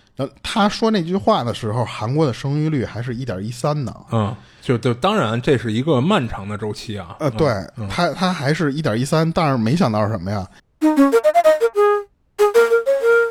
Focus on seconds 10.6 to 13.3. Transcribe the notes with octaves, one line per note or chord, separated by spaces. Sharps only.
D#4
C#4
A#4
D#5
F5
D#5
A#4
G#4
G#4
A#4
A#4
C#5
A#4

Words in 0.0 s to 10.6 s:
后他说那句话的时候，韩国的生育率还是一点一三呢。嗯，就就当然这是一个漫长的周期啊。呃，对，他他还是一点一三，但是没想到是什么呀？